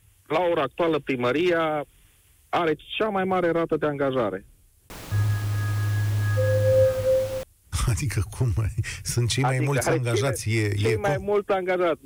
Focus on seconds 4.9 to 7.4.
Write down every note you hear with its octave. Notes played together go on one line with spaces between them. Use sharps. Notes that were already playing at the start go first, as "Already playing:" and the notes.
G#2
C5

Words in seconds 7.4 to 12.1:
Adică cum? Sunt cei adică mai mulți angajați? Cine, e, cei e mai mulți angajați.